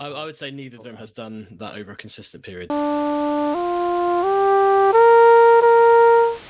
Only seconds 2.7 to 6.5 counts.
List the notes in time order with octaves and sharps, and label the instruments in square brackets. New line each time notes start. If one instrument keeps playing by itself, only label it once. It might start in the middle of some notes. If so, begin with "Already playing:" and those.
Already playing: [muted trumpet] D4
F4
G4
A#4
A#4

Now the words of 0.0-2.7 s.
I, I would say neither of them has done that over a consistent period.